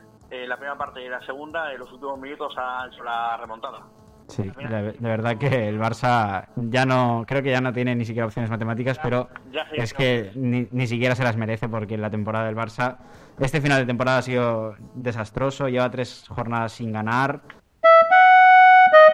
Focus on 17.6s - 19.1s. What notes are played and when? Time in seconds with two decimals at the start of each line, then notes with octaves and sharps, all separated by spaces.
17.84 E5
18.11 F#5
18.93 D#5